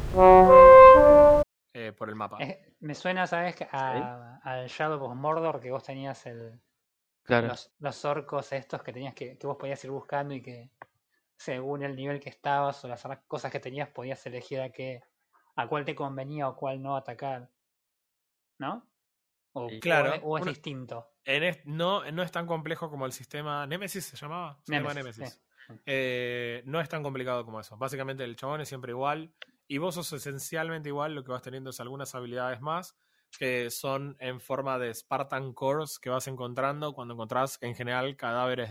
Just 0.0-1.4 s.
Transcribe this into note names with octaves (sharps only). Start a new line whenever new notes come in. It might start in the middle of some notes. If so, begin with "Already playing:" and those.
F#3
C5
D4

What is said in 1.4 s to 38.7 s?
eh, por el mapa. me suena, ¿sabes? A, al Shadow of Mordor que vos tenías el, Los, los, orcos estos que tenías que, que vos podías ir buscando y que según el nivel que estabas o las cosas que tenías podías elegir a qué a cuál te convenía o cuál no atacar. ¿No? O, claro, o, es distinto. En no, no es tan complejo como el sistema Nemesis se llamaba. Se Nemesis. Eh, no es tan complicado como eso. Básicamente el chabón es siempre igual y vos sos esencialmente igual. Lo que vas teniendo es algunas habilidades más que son en forma de Spartan Cores que vas encontrando cuando encontrás en general cadáveres